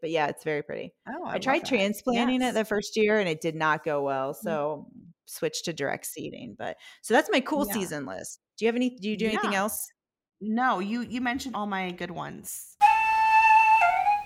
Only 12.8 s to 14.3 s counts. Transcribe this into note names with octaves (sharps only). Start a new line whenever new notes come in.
G#5
A5
F5
F#5
G5
G#5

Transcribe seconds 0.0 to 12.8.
But yeah, it's very pretty. Oh, I, love tried transplanting Yes. it the first year and it did not go well. Mhm. So switched to direct seeding. But so that's my cool Yeah. season list. Do you have any do you do anything Yeah. else? No, you you mentioned all my good ones.